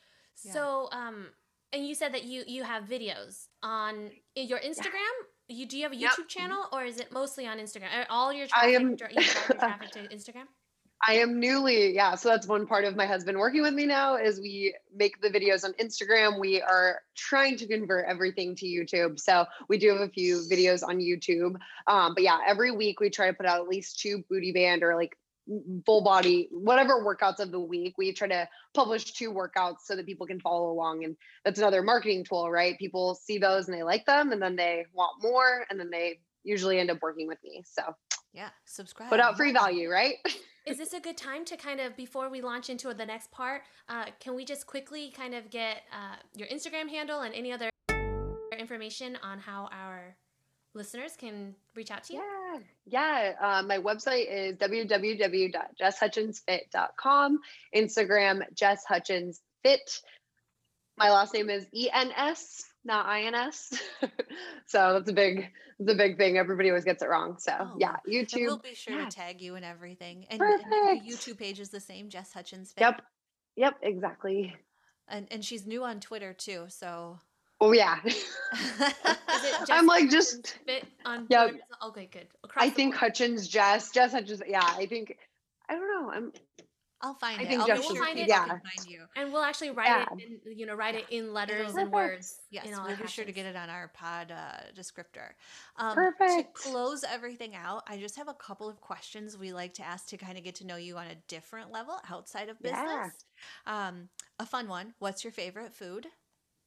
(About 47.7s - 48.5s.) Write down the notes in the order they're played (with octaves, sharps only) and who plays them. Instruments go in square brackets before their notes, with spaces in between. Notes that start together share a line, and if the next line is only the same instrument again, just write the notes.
[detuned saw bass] G1 [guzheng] A4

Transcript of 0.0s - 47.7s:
So, um, and you said that you you have videos on your Instagram. Yeah. You do you have a YouTube yep. channel or is it mostly on Instagram? All your traffic, I am, your traffic to Instagram? I am newly, yeah. So that's one part of my husband working with me now is we make the videos on Instagram. We are trying to convert everything to YouTube. So we do have a few videos on YouTube. Um, but yeah, every week we try to put out at least two booty band or like full body, whatever workouts of the week. We try to publish two workouts so that people can follow along. And that's another marketing tool, right? People see those and they like them and then they want more and then they usually end up working with me. So yeah, subscribe. Put out free value, right? is this a good time to kind of before we launch into the next part uh, can we just quickly kind of get uh, your instagram handle and any other